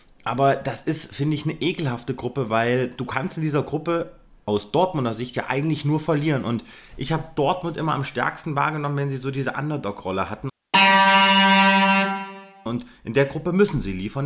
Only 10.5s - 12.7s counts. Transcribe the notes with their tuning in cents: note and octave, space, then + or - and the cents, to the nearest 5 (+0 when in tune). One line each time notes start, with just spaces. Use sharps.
G3 -10 B5 -45